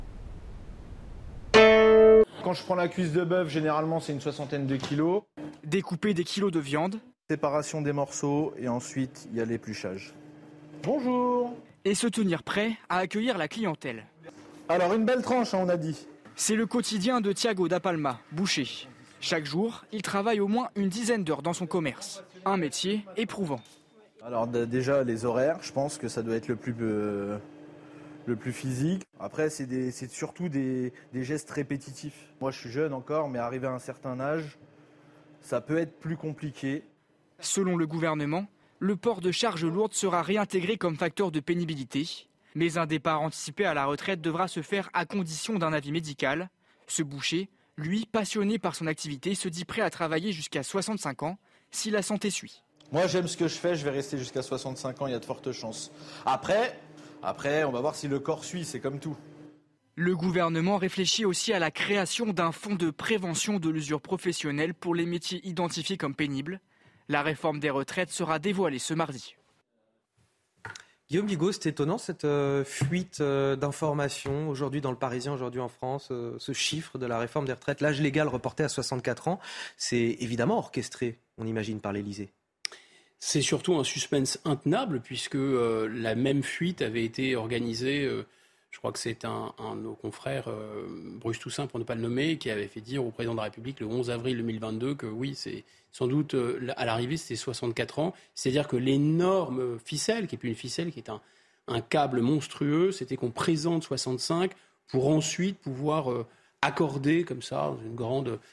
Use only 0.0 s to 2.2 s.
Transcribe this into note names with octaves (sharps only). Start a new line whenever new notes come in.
A3 D#4 A4 E5